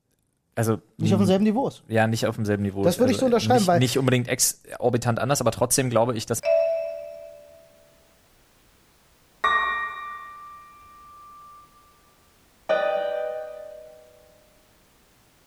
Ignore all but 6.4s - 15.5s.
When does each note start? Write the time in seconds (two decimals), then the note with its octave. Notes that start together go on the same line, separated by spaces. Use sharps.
6.43 D5 E5
9.44 D6 A#6
12.69 B4 D5 D#5 G5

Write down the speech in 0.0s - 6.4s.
also Nicht auf demselben Niveau ist. ja, nicht auf demselben Niveau. Das ist. würde ich so unterschreiben, nicht, weil- nicht unbedingt exorbitant anders, aber trotzdem glaube ich, dass